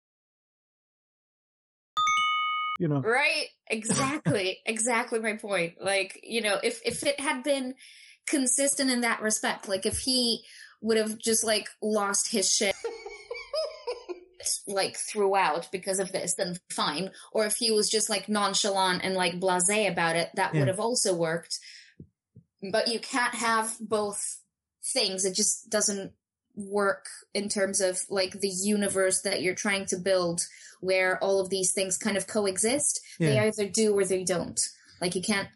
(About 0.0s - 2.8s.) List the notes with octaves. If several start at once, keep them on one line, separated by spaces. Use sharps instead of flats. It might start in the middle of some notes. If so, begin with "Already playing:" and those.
D#6
C#7
F#7